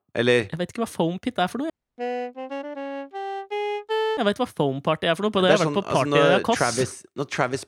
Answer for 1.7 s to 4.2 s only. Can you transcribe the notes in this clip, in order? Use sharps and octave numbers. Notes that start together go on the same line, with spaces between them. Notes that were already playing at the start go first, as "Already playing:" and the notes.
B3
C4
C#4
D4
C#4
G4
G#4
A4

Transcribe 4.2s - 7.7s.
Jeg vet hva foam party er for noe. På det, det jeg har er vært på party altså, når av Travis, når Travis